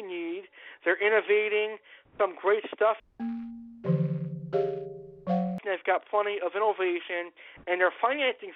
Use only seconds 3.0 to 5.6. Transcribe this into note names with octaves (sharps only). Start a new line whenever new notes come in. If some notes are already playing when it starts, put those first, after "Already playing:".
A#3
D3 E3 F3 G4
G4 G#4 C#5 D#5 F5
F#3 C5 F5 F#5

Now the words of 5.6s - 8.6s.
and they've got plenty of innovation and they're financing